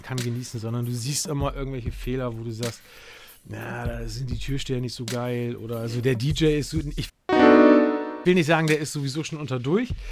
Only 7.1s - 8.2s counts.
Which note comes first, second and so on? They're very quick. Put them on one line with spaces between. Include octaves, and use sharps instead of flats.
F#4 D#4 B3 D4 A4